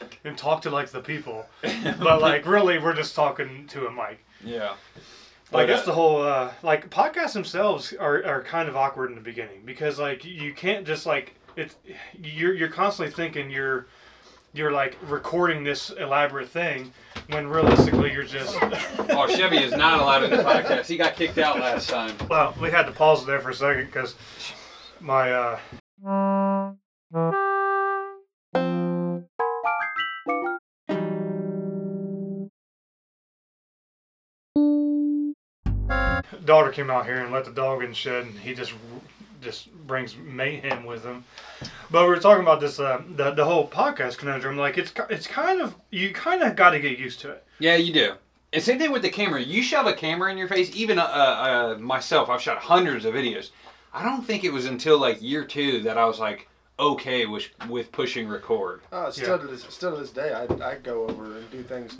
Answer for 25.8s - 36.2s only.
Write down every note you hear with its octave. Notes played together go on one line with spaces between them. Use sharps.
G3
E3
G4
F3 C4
A#4 F#5 G#5 B5 C6 G#6
F5 G#5 A5 D6 F6 D7
D#6 G6 G#6 C7
E6 G6 B6 F7 F#7
D4 E4 B4 F5 D6 C#7
F4 G5 F6
E3 F#3 G3 D#4
D4
G1
C4 C#5 F5
E2 C#4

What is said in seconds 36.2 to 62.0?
daughter came out here and let the dog in the shed and he just just brings mayhem with him. But we were talking about this uh, the the whole podcast conundrum. Like it's it's kind of you kind of got to get used to it. Yeah, you do. And same thing with the camera. You shove a camera in your face. Even uh, uh, myself, I've shot hundreds of videos. I don't think it was until like year two that I was like okay with with pushing record. Uh, still, to this, still to this day, I, I go over and do things